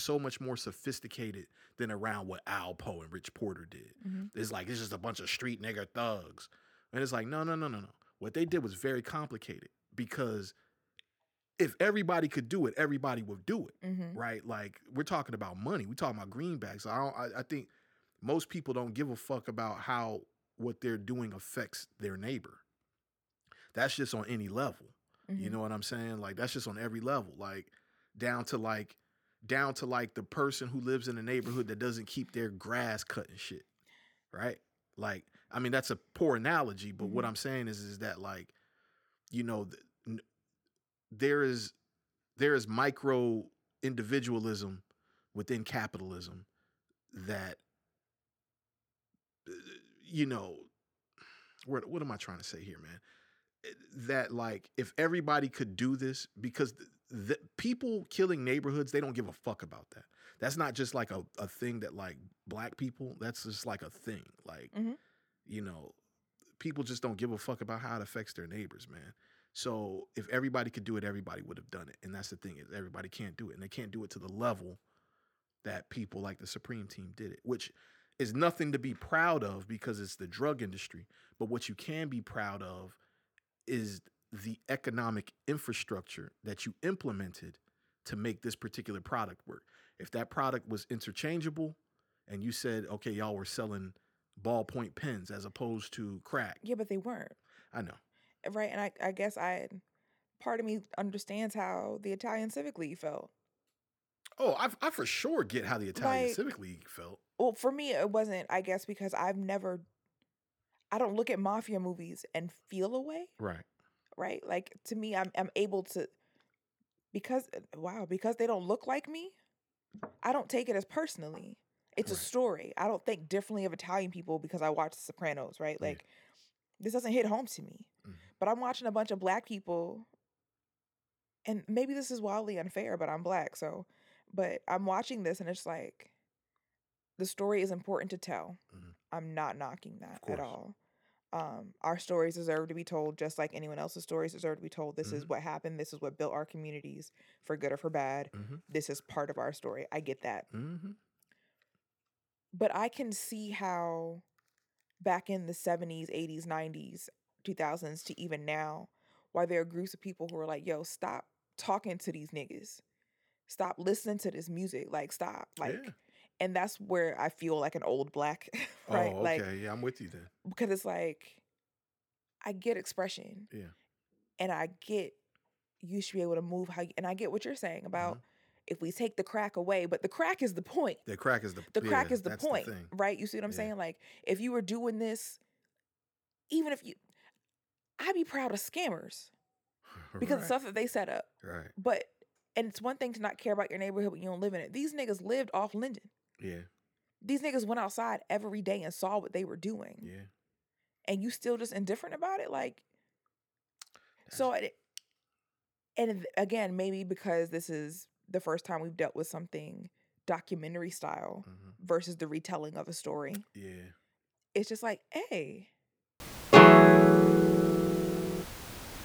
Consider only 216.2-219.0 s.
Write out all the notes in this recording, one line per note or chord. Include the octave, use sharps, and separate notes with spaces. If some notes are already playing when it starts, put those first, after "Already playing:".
E3 F#3 A3 G#4 C#5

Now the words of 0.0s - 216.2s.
so much more sophisticated than around what Alpo and Rich Porter did. It's like it's just a bunch of street nigger thugs. And it's like, no, no, no, no, no. What they did was very complicated because if everybody could do it, everybody would do it, Mm-hmm. right? Like we're talking about money, we're talking about greenbacks. I don't. I, I think most people don't give a fuck about how what they're doing affects their neighbor. That's just on any level. Mm-hmm. You know what I'm saying? Like that's just on every level. Like down to like down to like the person who lives in a neighborhood that doesn't keep their grass cut and shit. Right? Like I mean that's a poor analogy, but what I'm saying is is that like you know th- n- there is there is micro individualism within capitalism that you know what what am I trying to say here, man? Eh, That like if everybody could do this because the, the people killing neighborhoods they don't give a fuck about that. That's not just like a, a thing that like black people. That's just like a thing. Like Mhm. you know, people just don't give a fuck about how it affects their neighbors, man. So if everybody could do it, everybody would have done it. And that's the thing is everybody can't do it, and they can't do it to the level that people like the Supreme Team did it, which is nothing to be proud of because it's the drug industry. But what you can be proud of is the economic infrastructure that you implemented to make this particular product work. If that product was interchangeable and you said, okay, y'all were selling ballpoint pens as opposed to crack, Yeah, but they weren't. I know. right, and I, I guess I, part of me understands how the Italian Civic League felt. Oh, I, I for sure get how the Italian Like- Civic League felt. Well, for me, it wasn't. I guess because I've never, I don't look at mafia movies and feel a way. Right. right? Like to me, I'm I'm able to because wow, because they don't look like me, I don't take it as personally. It's a story. I don't think differently of Italian people because I watch The Sopranos, right? Yeah. Like this doesn't hit home to me. Mhm. But I'm watching a bunch of black people and maybe this is wildly unfair, but I'm black, so but I'm watching this and it's like the story is important to tell. Mhm. I'm not knocking that at all. Um, our stories deserve to be told just like anyone else's stories deserve to be told. This is Mhm. what happened. This is what built our communities for good or for bad. Mhm. This is part of our story. I get that. Mm-hmm. But I can see how back in the 70s, 80s, 90s, 2000s to even now, why there are groups of people who are like, yo, stop talking to these niggas. Stop listening to this music. Like, stop. Like, Yeah. And that's where I feel like an old black, right? Oh, Like, yeah, I'm with you then. because it's like I get expression Yeah. and I get you should be able to move how you, and I get what you're saying about mm-hmm. if we take the crack away, but the crack is the point. The crack is the The crack is the point, thing. right? You see what I'm Yeah. saying? Like if you were doing this, even if you, I'd be proud of scammers because right. the stuff that they set up. right. But and it's one thing to not care about your neighborhood when you don't live in it. These niggas lived off Linden. Yeah. These niggas went outside every day and saw what they were doing. Yeah. and you still just indifferent about it like so it, and again maybe because this is the first time we've dealt with something documentary style Mhm. versus the retelling of a story Yeah. it's just like hey